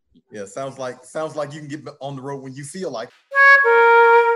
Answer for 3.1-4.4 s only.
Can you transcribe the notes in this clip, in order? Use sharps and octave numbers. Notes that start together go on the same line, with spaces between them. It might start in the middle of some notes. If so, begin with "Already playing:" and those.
C#5
A#4